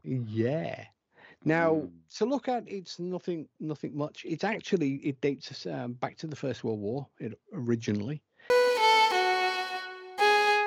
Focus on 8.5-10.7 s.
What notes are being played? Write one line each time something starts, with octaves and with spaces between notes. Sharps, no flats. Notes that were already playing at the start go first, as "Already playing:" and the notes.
Already playing: B4
A4
F#4
G#4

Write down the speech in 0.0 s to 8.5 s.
Yeah. Now Mm. to look at, it's nothing nothing much. It's actually it dates us um, back to the First World War it, originally.